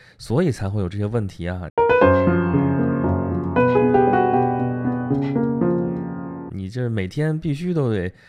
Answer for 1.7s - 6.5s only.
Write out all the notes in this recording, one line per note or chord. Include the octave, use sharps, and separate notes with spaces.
A#4
B4
F#2 C5
F3
C#3
A#3
F#2
F3
B2 B4
G#4
B3
G4
G3
F#4
B2 G4
B2
B3
C#3
A#3
F3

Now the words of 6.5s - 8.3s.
你这每天必须都得